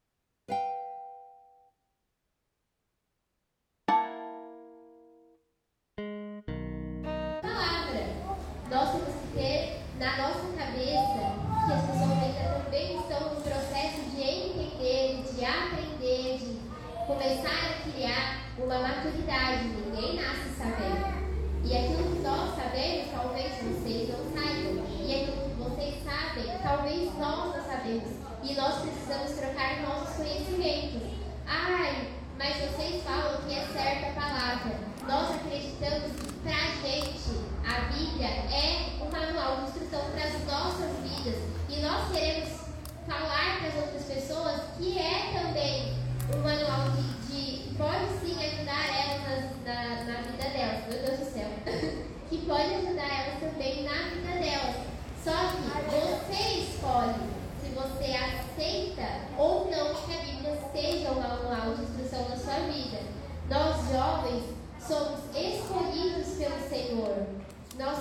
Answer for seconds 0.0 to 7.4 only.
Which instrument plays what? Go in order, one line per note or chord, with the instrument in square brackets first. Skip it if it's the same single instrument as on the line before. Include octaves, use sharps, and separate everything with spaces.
[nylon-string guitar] B4 F5 G5
[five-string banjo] A#3 E4 F#5 A5
[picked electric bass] G#3
B1 D#3
[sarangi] D#4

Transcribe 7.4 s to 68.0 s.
palavra nós temos que ter na nossa cabeça que as pessoas ainda também estão no processo de entender, de aprender, de começar a criar uma maturidade. Ninguém nasce sabendo. E aquilo que nós sabemos, talvez vocês não saibam. E aquilo que vocês sabem, talvez nós não sabemos. E nós precisamos trocar nossos conhecimentos. Ai, mas vocês falam que é certa a palavra. Nós acreditamos que pra gente a Bíblia é um manual de instrução para as nossas vidas. E nós queremos falar para as outras pessoas que é também um manual de pode sim ajudar elas na, na vida delas. Meu Deus do céu. que pode ajudar elas também na vida delas. Só que você escolhe se você aceita ou não que a Bíblia seja um manual de instrução na sua vida. Nós jovens somos escolhidos pelo Senhor. Nós